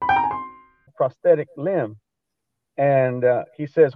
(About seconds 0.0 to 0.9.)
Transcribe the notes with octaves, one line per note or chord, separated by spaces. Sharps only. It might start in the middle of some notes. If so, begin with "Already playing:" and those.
B5
G5
A#5
G#5
C6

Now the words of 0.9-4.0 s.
prosthetic limb, and uh, he says